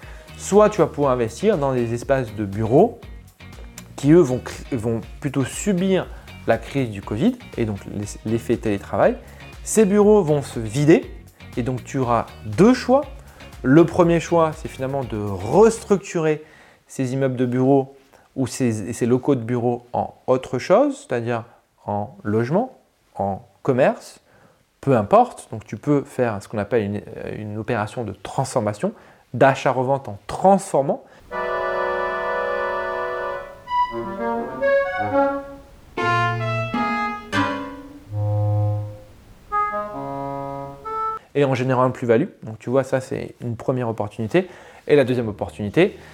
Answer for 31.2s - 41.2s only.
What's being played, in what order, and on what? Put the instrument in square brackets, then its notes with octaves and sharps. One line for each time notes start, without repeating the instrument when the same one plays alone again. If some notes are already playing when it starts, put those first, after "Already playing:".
[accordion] F#3 G#3 B4 D5 E5
B5
A#2
G3
A#3
D2
C3
C#5
F#5
G#2
C#4
[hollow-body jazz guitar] A#2 A4 [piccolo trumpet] F4
[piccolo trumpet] E5
[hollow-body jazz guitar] A#3 E5 [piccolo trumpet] G#4
[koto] C#4 D4 B4 C5 D5
[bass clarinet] G#2
[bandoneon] G#4
G#3
C#3
A4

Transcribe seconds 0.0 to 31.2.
Soit tu vas pouvoir investir dans des espaces de bureaux qui, eux, vont plutôt subir la crise du Covid et donc l'effet télétravail. Ces bureaux vont se vider et donc tu auras deux choix. Le premier choix, c'est finalement de restructurer ces immeubles de bureaux ou ces, locaux de bureaux en autre chose, c'est-à-dire en logement, en commerce, peu importe. Donc tu peux faire ce qu'on appelle une, une, opération de transformation, d'achat-revente en transformant